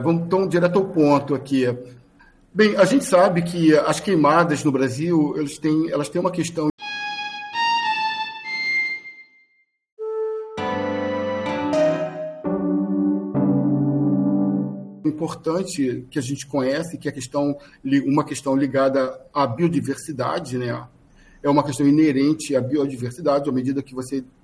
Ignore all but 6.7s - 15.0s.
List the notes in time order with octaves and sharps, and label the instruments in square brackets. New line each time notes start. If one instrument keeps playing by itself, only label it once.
[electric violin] G#5
A#5
A5
C7
[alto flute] A4
[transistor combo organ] G2 A3 B5 [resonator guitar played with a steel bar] B3 D4 [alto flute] C5
[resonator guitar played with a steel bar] F#3 D4
[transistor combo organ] E3 C4 [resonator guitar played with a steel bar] F#3 [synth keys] D#5
[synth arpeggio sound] F#3 G3 D4 F#4
C#3 G3 A3 B3 C#4 D4